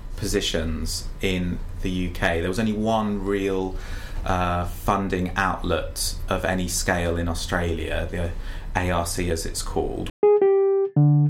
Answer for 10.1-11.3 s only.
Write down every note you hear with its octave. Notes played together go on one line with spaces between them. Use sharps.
G#4
G4
D3